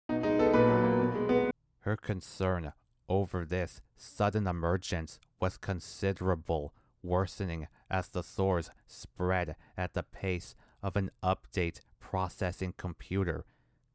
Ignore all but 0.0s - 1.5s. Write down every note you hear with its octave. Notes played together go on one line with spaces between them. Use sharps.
B2 D#4
G#3 D#4
B3 A4
A#2 B4
F#3
A#3
B2
G#3
B3